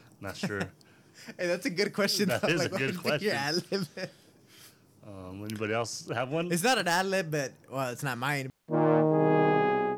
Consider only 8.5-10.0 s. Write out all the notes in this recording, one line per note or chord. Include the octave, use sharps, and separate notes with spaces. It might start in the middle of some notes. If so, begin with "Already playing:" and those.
A#2 D#3
C2 B2 G#4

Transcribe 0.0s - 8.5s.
Not sure. Hey, that's a good question. That though. is a Like, what good do Your ad question. lib. um, anybody else have one? It's not an ad lib, but well, it's not mine.